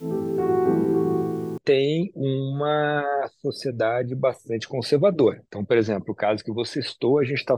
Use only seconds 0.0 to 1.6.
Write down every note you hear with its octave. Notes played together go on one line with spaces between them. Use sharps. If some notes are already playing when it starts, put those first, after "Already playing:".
Already playing: E3 A3 C4 A4
G4
F#4
E3 A3 C4 G4
F#4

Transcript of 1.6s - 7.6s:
tem uma sociedade bastante conservadora. Então, por exemplo, o caso que você citou, a gente está